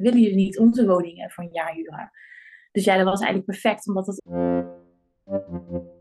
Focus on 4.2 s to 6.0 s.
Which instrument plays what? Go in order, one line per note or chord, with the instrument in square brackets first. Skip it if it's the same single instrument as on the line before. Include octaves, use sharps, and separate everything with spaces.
[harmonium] F2 F3
G2 G3
F2 F3
F2 F3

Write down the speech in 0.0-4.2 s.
willen jullie niet onze woningen voor een jaar huren? Dus ja, dat was eigenlijk perfect, omdat het